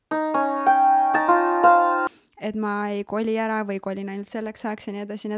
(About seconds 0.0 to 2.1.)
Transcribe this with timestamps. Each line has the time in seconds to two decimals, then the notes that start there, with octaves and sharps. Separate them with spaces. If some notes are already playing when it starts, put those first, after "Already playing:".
0.11 D#4
0.34 C#4
0.66 G5
1.14 D#4 A5
1.28 F4
1.63 C5 F5